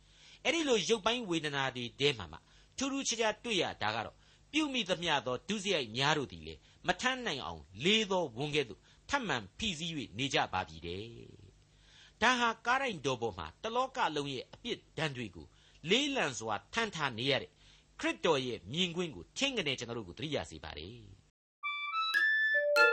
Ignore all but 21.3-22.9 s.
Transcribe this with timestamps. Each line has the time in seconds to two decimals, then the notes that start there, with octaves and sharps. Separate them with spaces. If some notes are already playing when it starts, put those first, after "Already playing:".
21.63 D6
21.92 E6
22.14 G#6 A6
22.54 D5
22.76 A#4 B4 A5 F6 E7